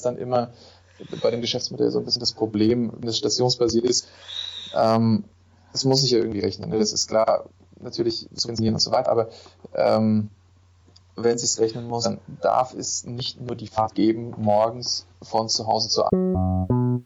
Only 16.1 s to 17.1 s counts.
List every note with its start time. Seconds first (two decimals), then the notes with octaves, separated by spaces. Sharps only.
16.12 F#3
16.35 F#2
16.70 B2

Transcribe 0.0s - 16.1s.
dann immer bei dem Geschäftsmodell so ein bisschen das Problem, wenn es stationsbasiert ist, ähm, das muss sich ja irgendwie rechnen. Ne? Das ist klar, natürlich subventionieren und so weiter, aber ähm, wenn es sich rechnen muss, dann darf es nicht nur die Fahrt geben, morgens von zu Hause zur